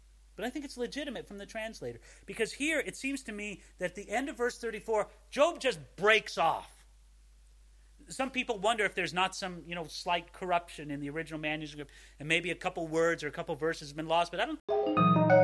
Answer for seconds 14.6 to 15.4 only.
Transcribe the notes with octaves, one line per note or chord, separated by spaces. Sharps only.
G#4 E5 G5
D#4 C5
A#2 E3 F#3 D#6
D#4
C#5 F#5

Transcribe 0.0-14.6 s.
but I think it's legitimate from the translator. Because here it seems to me that at the end of verse 34, Job just breaks off. Some people wonder if there's not some you know slight corruption in the original manuscript and maybe a couple words or a couple verses have been lost but i don't